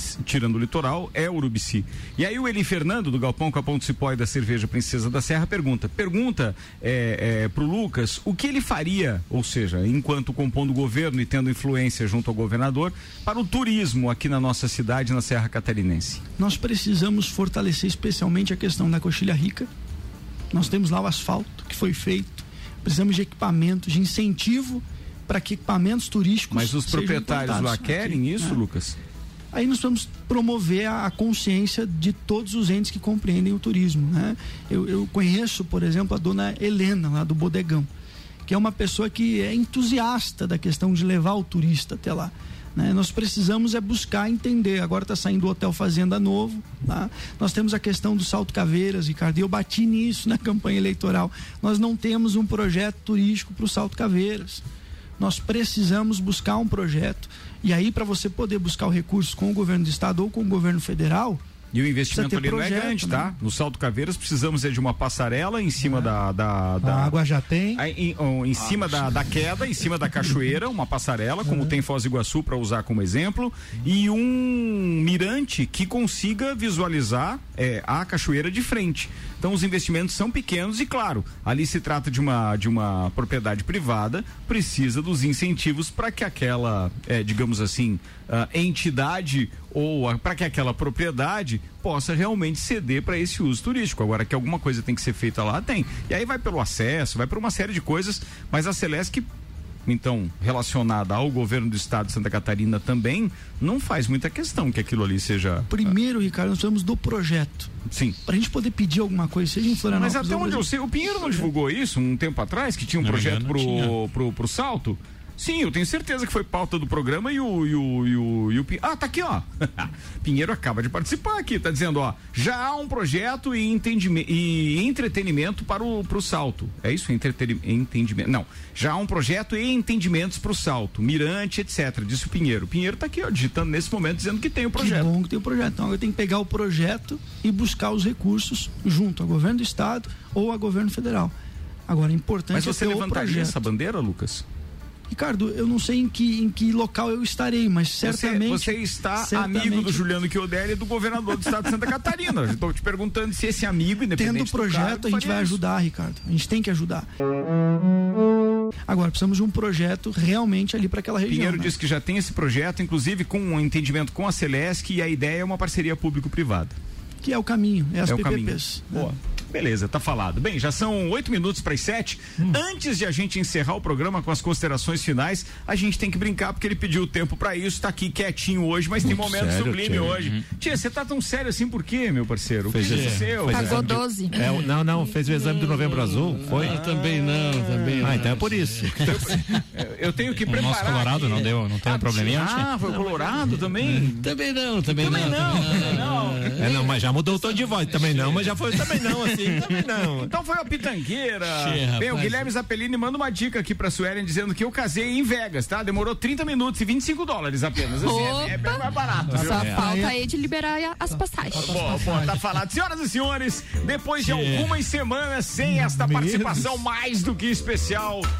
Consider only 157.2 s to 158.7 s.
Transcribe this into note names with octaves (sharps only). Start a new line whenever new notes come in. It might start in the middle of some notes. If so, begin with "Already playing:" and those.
Already playing: C#3
E3
F#3
A3